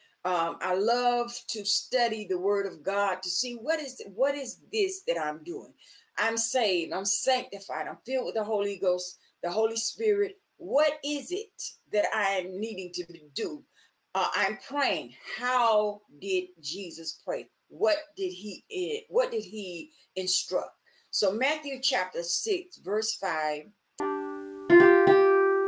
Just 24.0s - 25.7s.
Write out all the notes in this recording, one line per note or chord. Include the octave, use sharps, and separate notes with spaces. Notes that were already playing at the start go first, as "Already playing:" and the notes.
Already playing: D4 G4
F4
G4
G4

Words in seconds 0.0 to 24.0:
Um, I love to study the Word of God to see what is what is this that I'm doing. I'm saved. I'm sanctified. I'm filled with the Holy Ghost, the Holy Spirit. What is it that I am needing to do? Uh, I'm praying. How did Jesus pray? What did he? Eh, what did he instruct? So Matthew chapter six, verse five